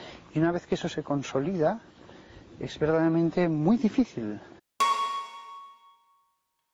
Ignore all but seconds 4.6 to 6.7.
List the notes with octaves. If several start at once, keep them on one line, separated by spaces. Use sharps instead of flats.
A#5 C#6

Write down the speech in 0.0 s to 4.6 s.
Y una vez que eso se consolida, es verdaderamente muy difícil